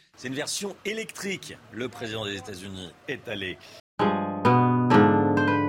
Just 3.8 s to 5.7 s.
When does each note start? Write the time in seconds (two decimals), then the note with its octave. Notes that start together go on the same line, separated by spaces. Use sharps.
3.99 G2 F3 G#3
4.45 B2 B3
4.90 G#2 D3 F3 D4
5.37 C5
5.48 B4